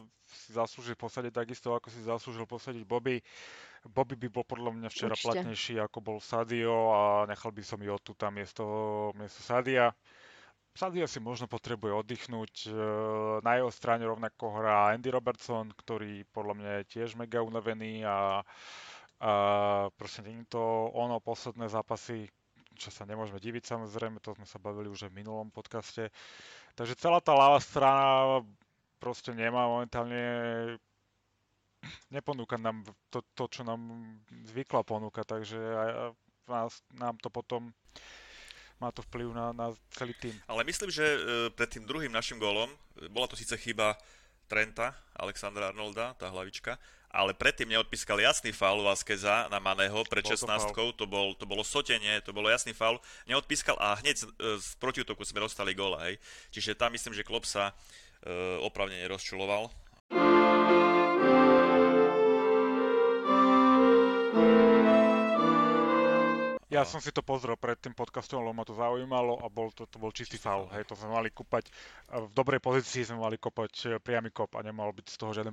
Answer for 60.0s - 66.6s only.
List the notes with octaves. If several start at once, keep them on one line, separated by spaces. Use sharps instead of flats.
F3 A3 D4 F4
F4
D3 F3 C4 G4
A4
G3 C4
A#4
G3 C4 D5
A#4
E3 A3 C4 A#4
E5
E3 A#3 D4 D5
C5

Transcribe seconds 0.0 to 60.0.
si zaslúži posadiť takisto, ako si zaslúžil posadiť Bobby. Bobby by bol podľa mňa včera Určite. platnejší, ako bol Sadio a nechal by som tu tam miesto, miesto Sadia. Sadio si možno potrebuje oddychnúť. E, na jeho strane rovnako hrá Andy Robertson, ktorý podľa mňa je tiež mega unavený a, a proste nie to ono posledné zápasy, čo sa nemôžeme diviť samozrejme, to sme sa bavili už v minulom podcaste. Takže celá tá ľavá strana proste nemá momentálne neponúka nám to, to čo nám zvykla ponúka, takže nás, nám to potom má to vplyv na, na celý tým. Ale myslím, že e, pred tým druhým našim gólom, bola to síce chyba Trenta, Alexandra Arnolda, tá hlavička, ale predtým neodpískal jasný faul Vázqueza na Maného pred 16 to, bol, to bolo sotenie, to bolo jasný faul, neodpískal a hneď z, z protiútoku sme dostali góla, hej. Čiže tam myslím, že Klopp sa e, opravne nerozčuloval